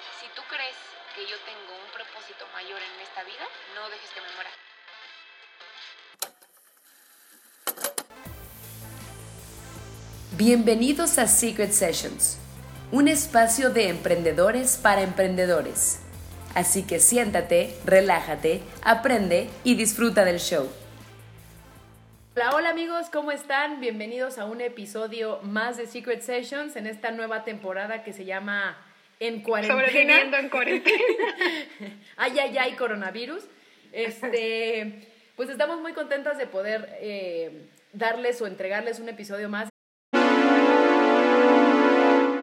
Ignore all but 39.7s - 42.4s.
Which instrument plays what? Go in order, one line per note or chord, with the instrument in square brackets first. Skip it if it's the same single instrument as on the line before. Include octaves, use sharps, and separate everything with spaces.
[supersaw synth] B3 C#4 D4 F4 A4 B4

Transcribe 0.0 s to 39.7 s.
si tú crees que yo tengo un propósito mayor en esta vida, no dejes que me muera. Bienvenidos a Secret Sessions, un espacio de emprendedores para emprendedores. Así que siéntate, relájate, aprende y disfruta del show. Hola, hola amigos, ¿cómo están? Bienvenidos a un episodio más de Secret Sessions en esta nueva temporada que se llama En Cuarentena. Sobreviviendo en cuarentena. ay, ay, ay, coronavirus. Este, pues estamos muy contentas de poder eh, darles o entregarles un episodio más.